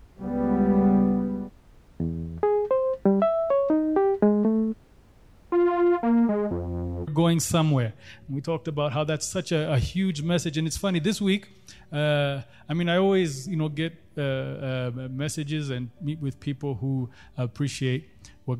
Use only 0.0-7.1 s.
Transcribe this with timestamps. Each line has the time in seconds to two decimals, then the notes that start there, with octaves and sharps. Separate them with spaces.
0.21 C#2 G3 B3
2.00 E2
2.43 G#4
2.71 C5
3.05 G3
3.22 E5
3.50 C#5
3.70 D#4
3.96 G4
4.22 G#3
4.45 A3
5.52 F4
6.03 A#3
6.29 G#3
6.51 F2